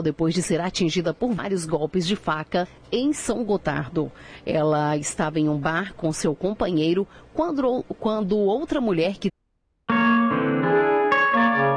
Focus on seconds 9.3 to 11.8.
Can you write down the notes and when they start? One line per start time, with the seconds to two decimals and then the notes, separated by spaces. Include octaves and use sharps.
9.90 A#3 C#5
10.31 D3 E3 C4
10.63 D4 E4 G#4
11.12 C#5
11.34 A#3 C#5 D5
11.54 C#3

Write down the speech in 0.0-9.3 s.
depois de ser atingida por vários golpes de faca em São Gotardo. Ela estava em um bar com seu companheiro quando, quando outra mulher que